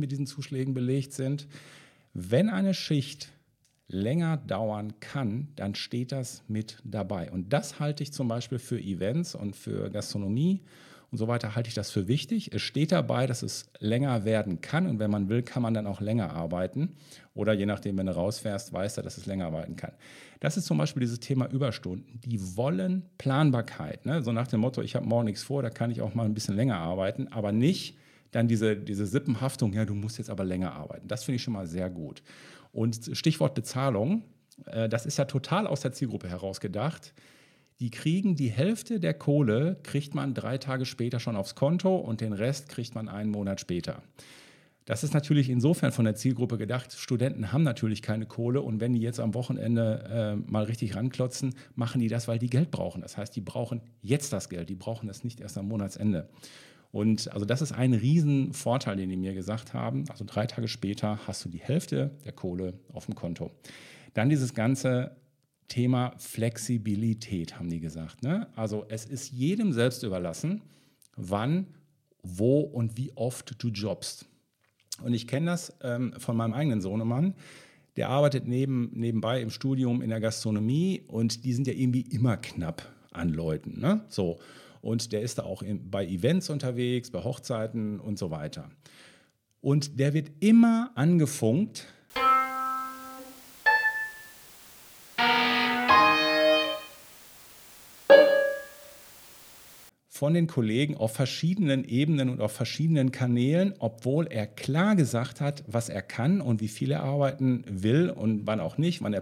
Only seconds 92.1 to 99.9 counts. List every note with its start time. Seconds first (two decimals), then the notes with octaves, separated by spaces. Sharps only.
92.16 C4
93.66 A5
95.19 B3 G#4 A#4
95.89 D#3 D#5 G#5 C6
98.10 C#5 D5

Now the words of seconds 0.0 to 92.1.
mit diesen Zuschlägen belegt sind. Wenn eine Schicht länger dauern kann, dann steht das mit dabei. Und das halte ich zum Beispiel für Events und für Gastronomie und so weiter halte ich das für wichtig. Es steht dabei, dass es länger werden kann und wenn man will, kann man dann auch länger arbeiten. Oder je nachdem, wenn du rausfährst, weiß er, dass es länger arbeiten kann. Das ist zum Beispiel dieses Thema Überstunden. Die wollen Planbarkeit. Ne? So nach dem Motto, ich habe morgen nichts vor, da kann ich auch mal ein bisschen länger arbeiten, aber nicht dann diese, diese Sippenhaftung, ja, du musst jetzt aber länger arbeiten. Das finde ich schon mal sehr gut. Und Stichwort Bezahlung, äh, das ist ja total aus der Zielgruppe herausgedacht. Die kriegen die Hälfte der Kohle, kriegt man drei Tage später schon aufs Konto und den Rest kriegt man einen Monat später. Das ist natürlich insofern von der Zielgruppe gedacht. Studenten haben natürlich keine Kohle und wenn die jetzt am Wochenende äh, mal richtig ranklotzen, machen die das, weil die Geld brauchen. Das heißt, die brauchen jetzt das Geld, die brauchen es nicht erst am Monatsende. Und also das ist ein Riesenvorteil, den die mir gesagt haben. Also drei Tage später hast du die Hälfte der Kohle auf dem Konto. Dann dieses ganze Thema Flexibilität, haben die gesagt. Ne? Also es ist jedem selbst überlassen, wann, wo und wie oft du jobbst. Und ich kenne das ähm, von meinem eigenen Sohnemann. Der arbeitet neben, nebenbei im Studium in der Gastronomie und die sind ja irgendwie immer knapp an Leuten. Ne? So. Und der ist da auch in, bei Events unterwegs, bei Hochzeiten und so weiter. Und der wird immer angefunkt